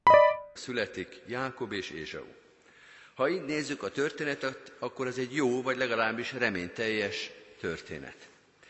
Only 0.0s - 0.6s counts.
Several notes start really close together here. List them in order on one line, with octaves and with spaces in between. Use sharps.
B5 D#5 D5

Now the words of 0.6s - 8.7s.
születik, Jákob és Ézsau. Ha így nézzük a történetet, akkor ez egy jó, vagy legalábbis reményteljes történet.